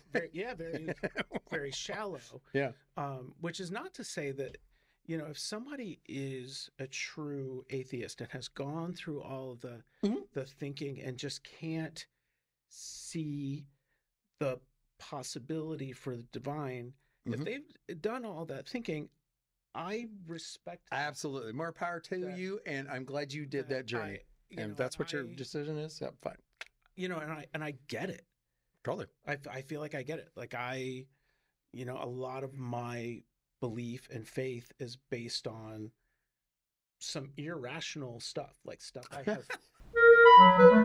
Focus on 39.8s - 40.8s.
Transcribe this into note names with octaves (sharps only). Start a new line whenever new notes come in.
A#4
A#4
B5
F#3
B4
A3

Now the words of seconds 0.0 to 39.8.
very- yeah, very very shallow yeah, um, which is not to say that you know if somebody is a true atheist and has gone through all of the Mhm. the thinking and just can't see the possibility for the divine if Mhm. they've done all that thinking i respect that. absolutely. More power to That- you, and I'm glad you did that journey. I- you and know, that's what your decision is. Yep, fine, you know and i and i get it totally. I, I feel like I get it. Like I, you know, a lot of my belief and faith is based on some irrational stuff, like stuff I have,